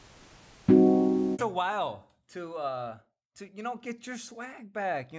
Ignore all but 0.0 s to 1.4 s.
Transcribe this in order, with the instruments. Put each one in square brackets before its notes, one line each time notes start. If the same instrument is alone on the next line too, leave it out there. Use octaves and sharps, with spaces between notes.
[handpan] G3 C4 D#4 F#4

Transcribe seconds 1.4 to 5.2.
okay. a while to uh to you know get your swag back. You